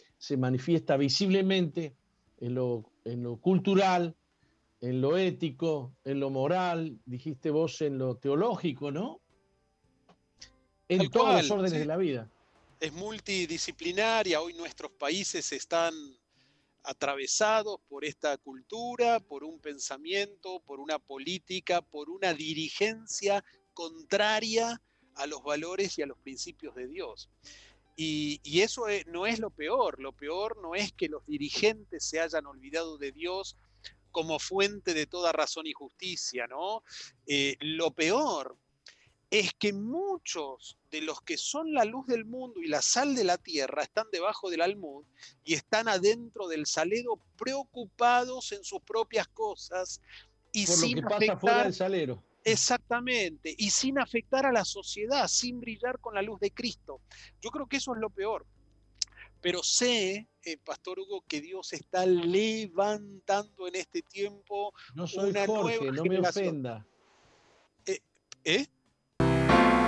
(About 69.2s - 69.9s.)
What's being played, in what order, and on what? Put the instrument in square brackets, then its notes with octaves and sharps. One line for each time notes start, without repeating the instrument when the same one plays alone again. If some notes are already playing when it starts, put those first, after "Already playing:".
Already playing: [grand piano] C2 C3 E3
B1 B2 A3 C4 F4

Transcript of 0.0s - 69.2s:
se manifiesta visiblemente en lo, en lo cultural, en lo ético, en lo moral, dijiste vos en lo teológico, ¿no? En todos los órdenes de la vida. Es multidisciplinaria, hoy nuestros países están atravesados por esta cultura, por un pensamiento, por una política, por una dirigencia contraria a los valores y a los principios de Dios. Y, eso no es lo peor, lo peor no es que los dirigentes se hayan olvidado de Dios como fuente de toda razón y justicia, ¿no? Eh, lo peor es que muchos de los que son la luz del mundo y la sal de la tierra están debajo del almud y están adentro del saledo preocupados en sus propias cosas y sin afectar salero. Exactamente, y sin afectar a la sociedad, sin brillar con la luz de Cristo. Yo creo que eso es lo peor. Pero sé, eh, Pastor Hugo, que Dios está levantando en este tiempo no soy una Jorge, no me ofenda. ¿Eh? ¿Eh?